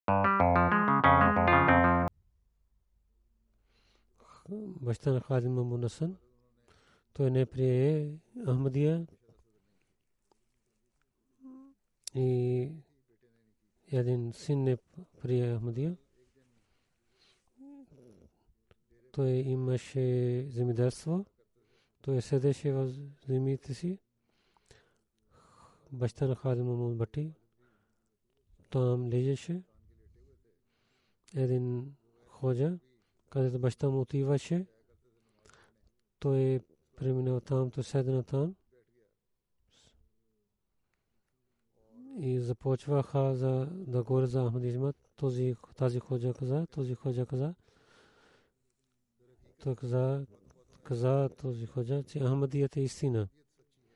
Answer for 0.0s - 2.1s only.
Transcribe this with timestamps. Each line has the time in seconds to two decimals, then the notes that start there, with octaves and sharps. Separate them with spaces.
0.08 G2
0.24 G3
0.40 F2
0.56 F3
0.72 G#3
0.88 C#3
1.04 F2 C#3 C#4
1.21 G#3
1.36 F2
1.48 C#3 F3 F4
1.68 F2 C4
1.84 F3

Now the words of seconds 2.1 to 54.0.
баща на Хадим МамунАсан. Той не прие Ахмадия и един син не прие Ахмадия. Той имаше земеделство. Той седеше в земите си. Баща на Хадим Мамун Бати. Там лежеше. Един ходжа където баща му отиваше. Той преминал там, той седна там. И започваха за, да говорят за Ахмадизма. Този, тази ходжа каза, този ходжа каза. Той каза, каза този ходжа, че Ахмадият е истина.